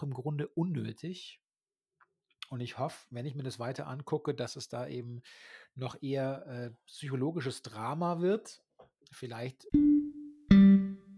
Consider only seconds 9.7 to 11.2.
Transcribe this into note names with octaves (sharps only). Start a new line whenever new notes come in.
D4
G3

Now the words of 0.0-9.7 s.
im Grunde unnötig. Und ich hoffe, wenn ich mir das weiter angucke, dass es da eben noch eher, äh, psychologisches Drama wird. Vielleicht